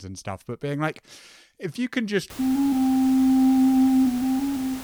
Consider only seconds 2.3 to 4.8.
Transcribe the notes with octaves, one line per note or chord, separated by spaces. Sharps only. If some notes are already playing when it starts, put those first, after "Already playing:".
C4
C#4
C4
B3
C4
C#4
C4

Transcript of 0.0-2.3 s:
and stuff but being like if you can just